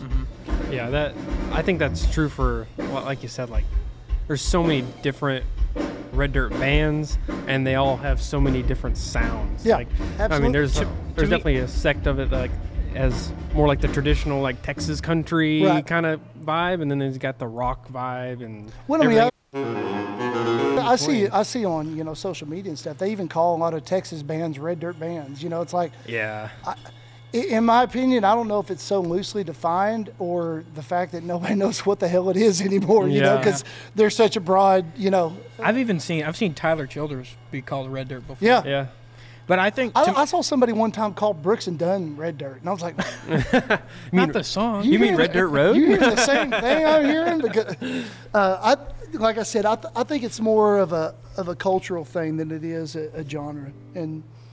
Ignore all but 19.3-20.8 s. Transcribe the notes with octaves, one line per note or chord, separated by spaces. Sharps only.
C#3
A#2
G#2
G2
G#2
B2
A#2
A#2
C#3